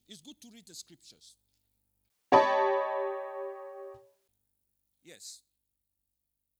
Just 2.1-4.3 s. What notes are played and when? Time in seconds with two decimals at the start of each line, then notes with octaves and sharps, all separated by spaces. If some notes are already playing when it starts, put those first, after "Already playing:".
2.32 G4 C#5 D#5 A5 B5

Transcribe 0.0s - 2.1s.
It's good to read the scriptures.